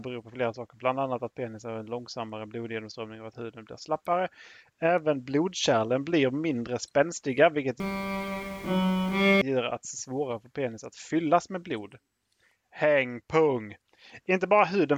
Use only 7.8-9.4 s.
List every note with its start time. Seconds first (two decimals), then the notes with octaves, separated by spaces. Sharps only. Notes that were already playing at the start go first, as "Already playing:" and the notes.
Already playing: G3
8.64 F#3
9.11 G3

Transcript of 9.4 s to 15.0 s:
gör att det är svårare för penis att fyllas med blod. Häng pung! Inte bara huden